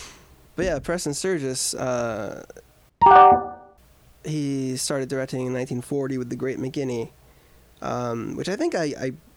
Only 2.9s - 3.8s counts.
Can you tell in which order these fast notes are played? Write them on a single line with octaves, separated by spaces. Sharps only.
A#5 G4 F#5 D5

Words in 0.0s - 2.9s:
But yeah, Preston Sturges, uh,